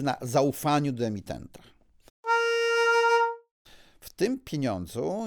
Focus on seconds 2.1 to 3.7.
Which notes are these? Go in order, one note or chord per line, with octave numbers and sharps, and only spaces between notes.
A#4